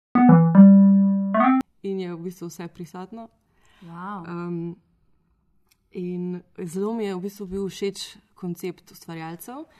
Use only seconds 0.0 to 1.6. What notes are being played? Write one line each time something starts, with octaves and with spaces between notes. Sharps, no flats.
B3
E3
G3
A3
B3
C4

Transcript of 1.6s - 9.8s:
in je v bistvu vse prisotno. Wow. Um, in zelo mi je v bistvu bil všeč koncept ustvarjalcev.